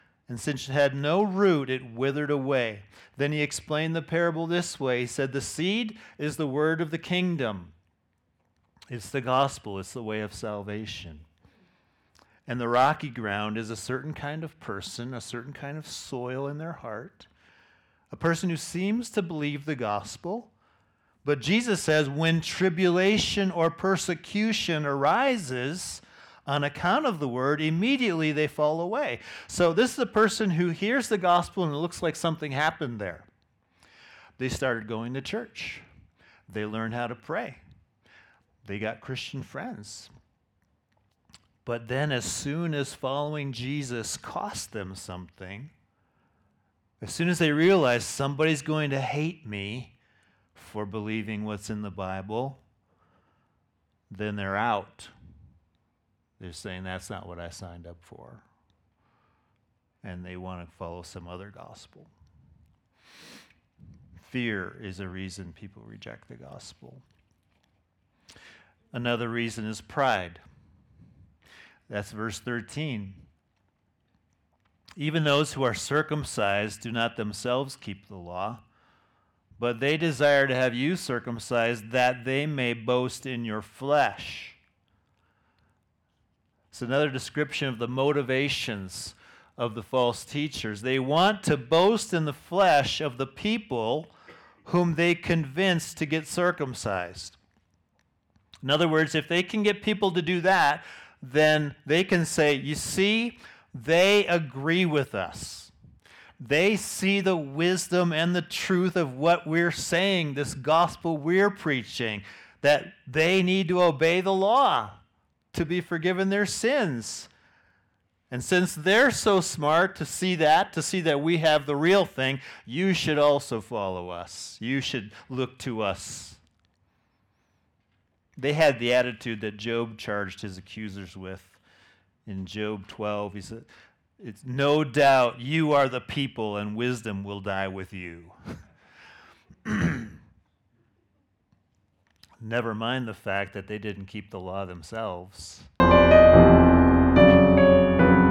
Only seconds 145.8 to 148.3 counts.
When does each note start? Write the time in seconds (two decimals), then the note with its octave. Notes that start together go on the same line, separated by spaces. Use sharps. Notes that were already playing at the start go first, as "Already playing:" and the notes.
Already playing: F1 E2 C3 F3 B4 C5
145.91 D5
146.11 D#5
146.32 F1 E2 C3 F3
147.16 F2 C#3 F#3 D5
147.57 C#5
147.99 F2 C#3 F#3 B4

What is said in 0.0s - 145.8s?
and since it had no root, it withered away. Then he explained the parable this way He said, The seed is the word of the kingdom, it's the gospel, it's the way of salvation. And the rocky ground is a certain kind of person, a certain kind of soil in their heart a person who seems to believe the gospel. But Jesus says when tribulation or persecution arises on account of the word, immediately they fall away. So this is a person who hears the gospel and it looks like something happened there. They started going to church, they learned how to pray, they got Christian friends. But then, as soon as following Jesus cost them something, as soon as they realize somebody's going to hate me for believing what's in the Bible, then they're out. They're saying that's not what I signed up for. And they want to follow some other gospel. Fear is a reason people reject the gospel. Another reason is pride. That's verse 13. Even those who are circumcised do not themselves keep the law, but they desire to have you circumcised that they may boast in your flesh. It's another description of the motivations of the false teachers. They want to boast in the flesh of the people whom they convince to get circumcised. In other words, if they can get people to do that, then they can say, You see, they agree with us. They see the wisdom and the truth of what we're saying, this gospel we're preaching, that they need to obey the law to be forgiven their sins. And since they're so smart to see that, to see that we have the real thing, you should also follow us. You should look to us. They had the attitude that Job charged his accusers with. In Job 12, he said, It's no doubt you are the people, and wisdom will die with you. Never mind the fact that they didn't keep the law themselves,